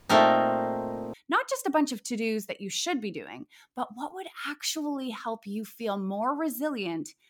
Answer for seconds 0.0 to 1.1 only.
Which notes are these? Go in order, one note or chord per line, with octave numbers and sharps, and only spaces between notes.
A#2 A3 C4 D#4 A#4